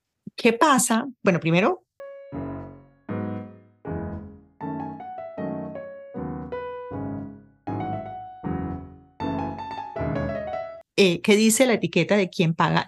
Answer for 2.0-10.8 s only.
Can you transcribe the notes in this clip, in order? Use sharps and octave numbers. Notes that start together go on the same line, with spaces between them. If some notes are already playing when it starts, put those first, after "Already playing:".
Already playing: C#5
F#1 F#2 C#3
G#2 F#3 B3
F#1 E2 C#3 G#3
F#2 D#3 A3 C#4 A5
G#5
F#5
E5
F#2 D#3 F#3 A3 C#4 D#5
C#5
D#2 C#3 F#3 B3
B4
G#1 F#2 C#3 G#3 C#4
A1 G#2 D#3 F#3 G#5
F#5
E5
F#5
F#1 E2 C#3 F#3
F#1 F#2 C#3 E3 A3 A5
G#5
A5
A5
G#5
E1 D#2 C#3 G#3 E5
C#5
E5
D#5
F#5
E5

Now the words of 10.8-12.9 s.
eh, ¿qué dice la etiqueta de quién paga?